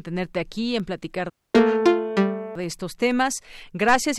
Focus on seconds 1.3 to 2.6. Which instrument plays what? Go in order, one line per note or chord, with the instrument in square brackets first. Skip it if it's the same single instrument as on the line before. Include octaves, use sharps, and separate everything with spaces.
[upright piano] A3 [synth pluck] A#3
[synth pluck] F4
G3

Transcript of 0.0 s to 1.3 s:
tenerte aquí, en platicar